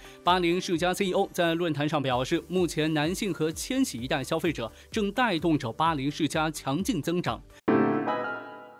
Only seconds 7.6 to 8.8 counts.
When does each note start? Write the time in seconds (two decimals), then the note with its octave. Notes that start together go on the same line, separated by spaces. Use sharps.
7.68 A#2 D3 A3 C4 E4 G4
8.07 B4 D#5 G#5 B5 E6
8.24 F6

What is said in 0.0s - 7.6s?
巴黎世家 CEO 在论坛上表示，目前男性和千禧一代消费者正带动着巴黎世家强劲增长。